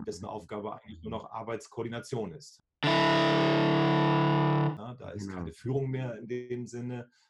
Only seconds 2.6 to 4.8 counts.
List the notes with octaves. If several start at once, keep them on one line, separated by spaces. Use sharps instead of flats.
D3 E4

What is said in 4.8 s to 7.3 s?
Ja, da ist genau. keine Führung mehr in dem Sinne,